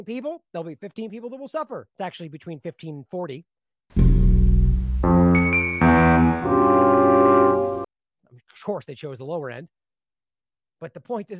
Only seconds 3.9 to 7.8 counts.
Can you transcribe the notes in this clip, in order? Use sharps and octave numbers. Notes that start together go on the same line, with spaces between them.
E1 B1
F2
C#7
D7
E2
G2 B2 C#4 F4 G4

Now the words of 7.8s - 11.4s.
Of course, they chose the lower end. But the point is